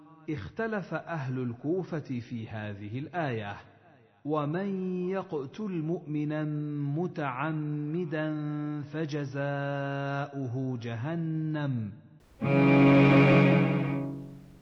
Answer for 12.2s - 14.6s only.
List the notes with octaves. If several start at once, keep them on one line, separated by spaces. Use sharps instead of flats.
C#3 E3 F#3 C#4 D#4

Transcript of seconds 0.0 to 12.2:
اختلف أهل الكوفة في هذه الآية ومن يقتل مؤمنا متعمدا فجزاؤه جهنم.